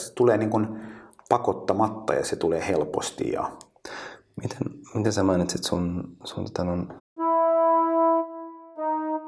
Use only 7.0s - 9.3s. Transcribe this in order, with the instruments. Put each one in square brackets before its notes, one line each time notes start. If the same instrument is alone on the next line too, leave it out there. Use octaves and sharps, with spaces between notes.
[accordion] E4
D#4